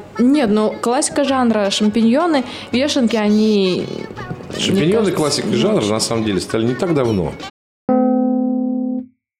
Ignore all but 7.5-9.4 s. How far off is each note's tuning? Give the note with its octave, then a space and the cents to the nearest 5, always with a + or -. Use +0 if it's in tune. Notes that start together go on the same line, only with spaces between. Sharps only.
A3 +0 C4 -40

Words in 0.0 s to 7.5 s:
Нет, ну классика жанра шампиньоны, вешенки, они... Шампиньоны классика жанра на самом деле стали не так давно.